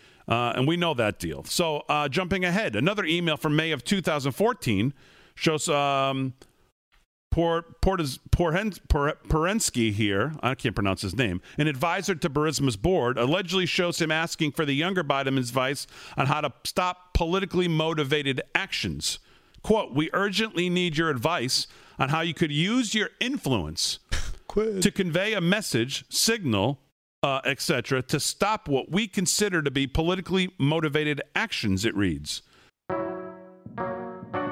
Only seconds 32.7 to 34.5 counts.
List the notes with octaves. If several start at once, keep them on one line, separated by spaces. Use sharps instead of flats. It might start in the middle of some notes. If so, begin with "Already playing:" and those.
F#3 E4
F#3 A#3
F#3 D4 F#4 F#5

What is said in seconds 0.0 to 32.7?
Uh, and we know that deal. So, uh, jumping ahead, another email from May of 2014 shows um, Porensky here, I can't pronounce his name, an advisor to Burisma's board, allegedly shows him asking for the younger Biden's advice on how to stop politically motivated actions. Quote, we urgently need your advice on how you could use your influence to convey a message, signal, uh, etc., to stop what we consider to be politically motivated actions, it reads.